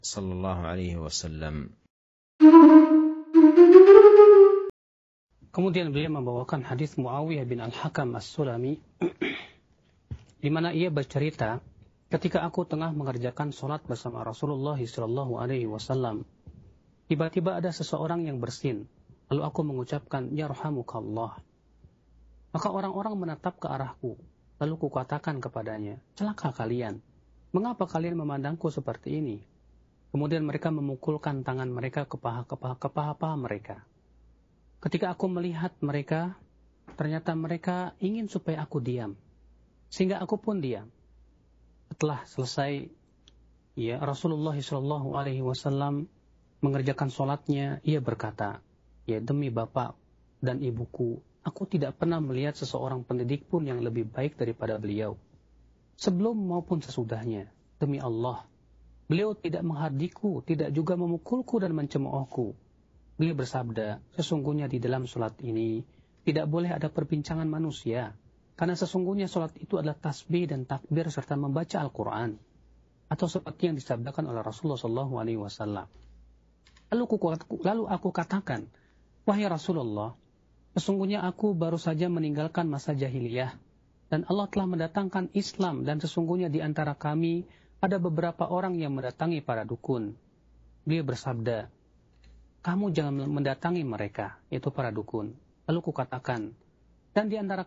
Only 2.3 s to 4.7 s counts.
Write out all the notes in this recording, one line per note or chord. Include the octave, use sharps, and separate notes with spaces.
D#4
E4
D4
D#4
E4
D#4
F4
F#4
G4
A4
G#4
G#4
G4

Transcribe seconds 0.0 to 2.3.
صلى الله عليه وسلم